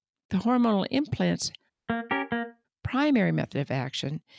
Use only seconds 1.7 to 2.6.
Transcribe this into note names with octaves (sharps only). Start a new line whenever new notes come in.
A#3
C#4 G4 A#4
A#3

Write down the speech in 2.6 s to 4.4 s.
primary method of action